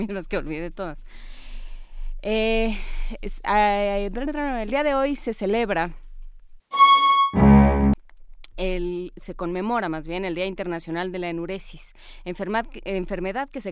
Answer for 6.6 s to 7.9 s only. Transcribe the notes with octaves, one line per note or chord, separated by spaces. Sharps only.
C#6
C#2